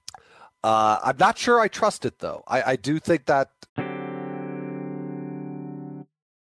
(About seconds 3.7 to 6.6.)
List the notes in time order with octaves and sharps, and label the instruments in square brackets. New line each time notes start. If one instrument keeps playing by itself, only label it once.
[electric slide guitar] D3 F#3 C4 F#4 G4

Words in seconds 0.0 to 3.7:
Uh, I'm not sure I trust it though. I, I, do think that